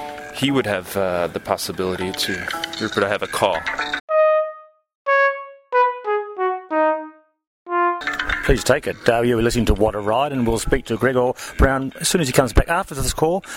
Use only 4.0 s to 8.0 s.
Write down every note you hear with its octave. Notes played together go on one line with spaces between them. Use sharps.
D#5
C#5
B4
G#4
F#4
D#4
F4